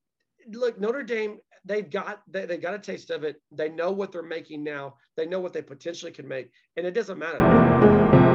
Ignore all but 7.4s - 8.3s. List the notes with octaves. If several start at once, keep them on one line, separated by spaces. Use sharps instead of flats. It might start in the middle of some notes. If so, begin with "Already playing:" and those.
Already playing: F1 E2 C3 F3 G#3
A#3
G#3
C3 F3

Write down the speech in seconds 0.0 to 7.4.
Look, Notre Dame, they've got they, they got a taste of it. They know what they're making now. They know what they potentially can make, and it doesn't matter.